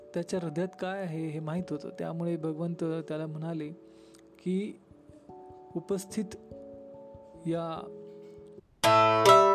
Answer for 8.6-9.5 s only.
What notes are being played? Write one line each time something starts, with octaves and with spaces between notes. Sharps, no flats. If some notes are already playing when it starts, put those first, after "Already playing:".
A2 A3
G3 E5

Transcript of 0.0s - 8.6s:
त्याच्या हृदयात काय आहे हे माहीत होतं. त्यामुळे भगवंत त्याला म्हणाले की उपस्थित या